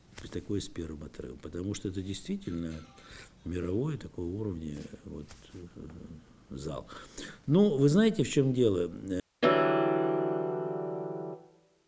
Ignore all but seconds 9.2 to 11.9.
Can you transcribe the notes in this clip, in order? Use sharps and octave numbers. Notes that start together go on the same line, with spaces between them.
D3 E3 F#3 G3 D4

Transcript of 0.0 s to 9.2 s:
такое с первым отрывом, потому что это действительно мировой такого уровня вот, э, зал. Ну, вы знаете, в чем дело?